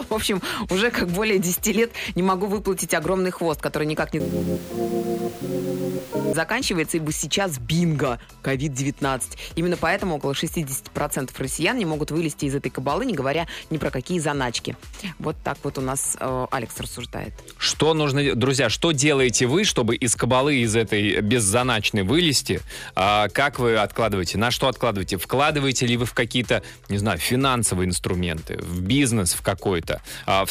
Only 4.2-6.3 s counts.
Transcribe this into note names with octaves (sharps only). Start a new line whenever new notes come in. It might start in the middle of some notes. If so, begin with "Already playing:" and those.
Already playing: F2 C#3 F3 G#3 C4
G#2 F3 A#3 F4
C#3 F#3 C4
C#3 G#3 D#4 A#4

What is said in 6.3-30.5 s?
заканчивается, ибо сейчас бинго, COVID-19. Именно поэтому около 60% россиян не могут вылезти из этой кабалы, не говоря ни про какие заначки. Вот так вот у нас э, Алекс рассуждает. Что нужно, друзья, что делаете вы, чтобы из кабалы, из этой беззаначной вылезти? А, как вы откладываете? На что откладываете? Вкладываете ли вы в какие-то, не знаю, финансовые инструменты, в бизнес в какой-то, а, в